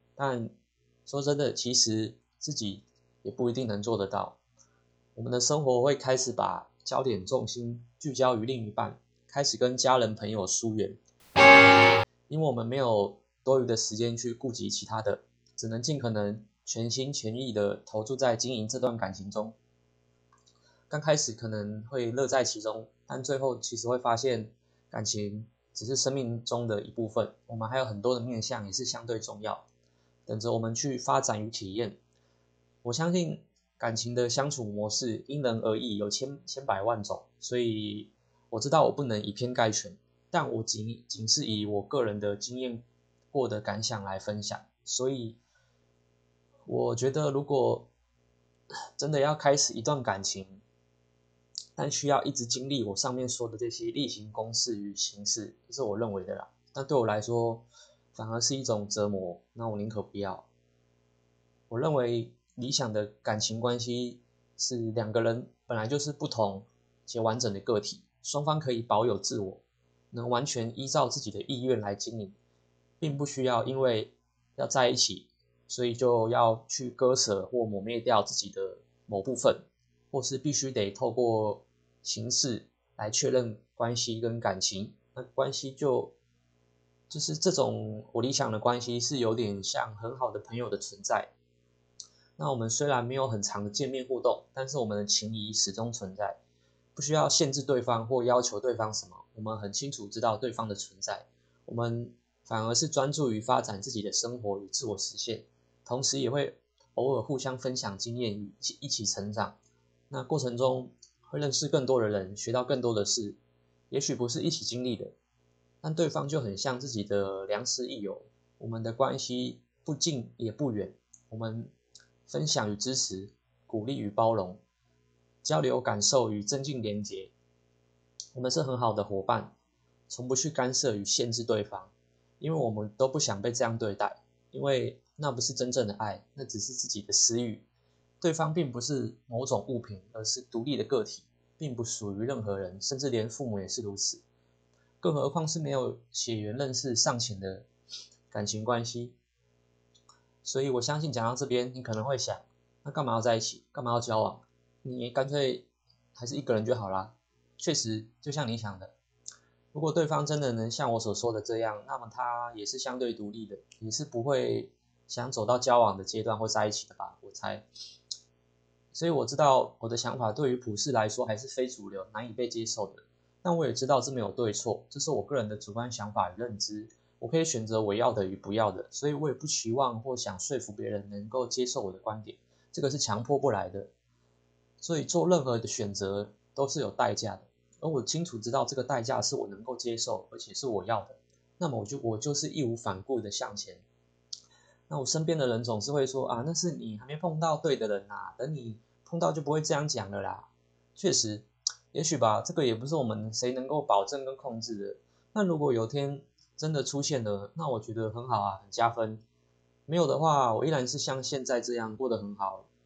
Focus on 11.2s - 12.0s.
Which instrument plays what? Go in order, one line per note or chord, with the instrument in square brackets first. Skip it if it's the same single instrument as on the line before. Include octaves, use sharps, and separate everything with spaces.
[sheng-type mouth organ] C#4 G4 C6 [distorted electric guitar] A#4 G#5 [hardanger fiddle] C#5